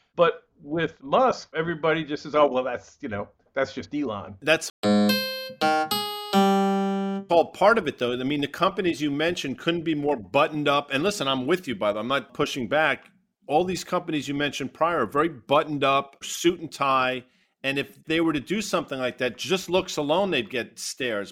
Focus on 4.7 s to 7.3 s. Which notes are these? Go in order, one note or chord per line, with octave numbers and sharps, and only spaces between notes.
G#2
C5
D#3
G#4
G3